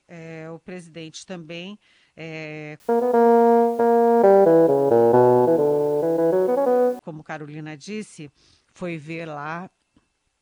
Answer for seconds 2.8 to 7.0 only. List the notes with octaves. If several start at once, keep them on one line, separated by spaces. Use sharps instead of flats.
A#3
B3
A#3
A#3
G3
E3
C#3
A#2
B2
E3
D3
E3
E3
F#3
B3
C#4
B3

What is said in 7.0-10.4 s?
como Carolina disse, foi ver lá